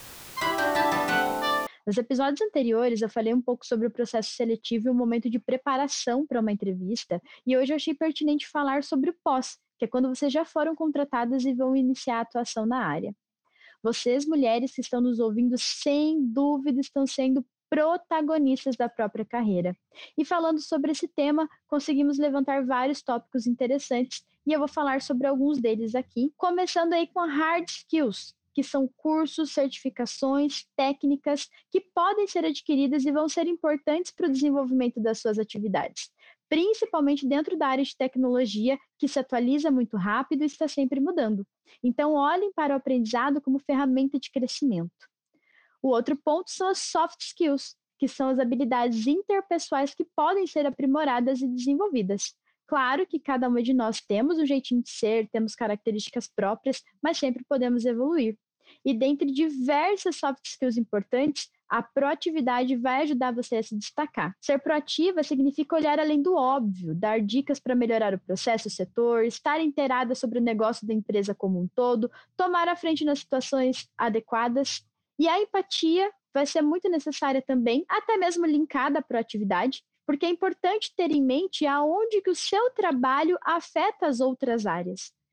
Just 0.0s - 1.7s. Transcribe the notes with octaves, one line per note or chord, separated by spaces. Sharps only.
C6
E4 G4 B5
D4 F#4 G5
E4 G4 A5
G3 B3 A5
A3 C4 F#5
D5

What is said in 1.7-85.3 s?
Nos episódios anteriores, eu falei um pouco sobre o processo seletivo e o momento de preparação para uma entrevista, e hoje eu achei pertinente falar sobre o pós, que é quando vocês já foram contratadas e vão iniciar a atuação na área. Vocês, mulheres que estão nos ouvindo, sem dúvida estão sendo protagonistas da própria carreira. E falando sobre esse tema, conseguimos levantar vários tópicos interessantes e eu vou falar sobre alguns deles aqui, começando aí com hard skills, que são cursos, certificações, técnicas que podem ser adquiridas e vão ser importantes para o desenvolvimento das suas atividades, principalmente dentro da área de tecnologia, que se atualiza muito rápido e está sempre mudando. Então, olhem para o aprendizado como ferramenta de crescimento. O outro ponto são as soft skills, que são as habilidades interpessoais que podem ser aprimoradas e desenvolvidas. Claro que cada uma de nós temos um jeitinho de ser, temos características próprias, mas sempre podemos evoluir. E dentre diversas soft skills importantes, a proatividade vai ajudar você a se destacar. Ser proativa significa olhar além do óbvio, dar dicas para melhorar o processo, o setor, estar inteirada sobre o negócio da empresa como um todo, tomar a frente nas situações adequadas e a empatia vai ser muito necessária também, até mesmo linkada à proatividade, porque é importante ter em mente aonde que o seu trabalho afeta as outras áreas.